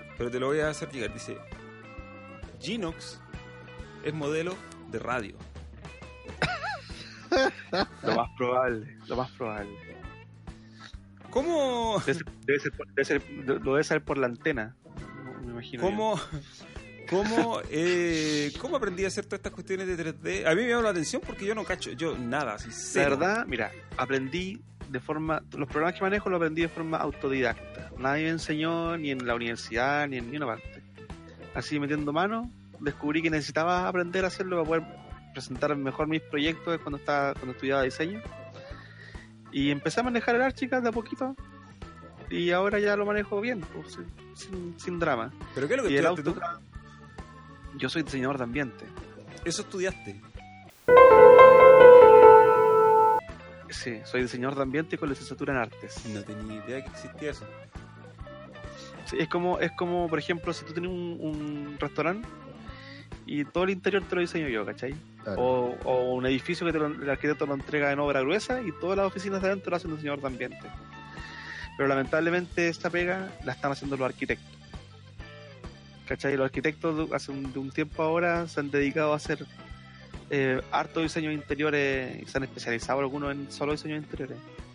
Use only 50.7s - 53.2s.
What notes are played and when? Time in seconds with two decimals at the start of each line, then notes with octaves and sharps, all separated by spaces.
50.88 B4
50.97 C5
51.11 A4
51.17 B4
51.38 C5
51.60 C5
51.80 B4
52.02 A4
52.22 A4